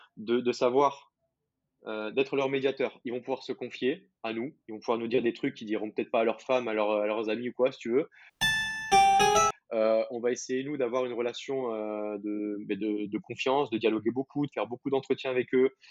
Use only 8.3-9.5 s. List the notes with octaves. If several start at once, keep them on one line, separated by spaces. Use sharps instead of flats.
A5
G4
G#4
E5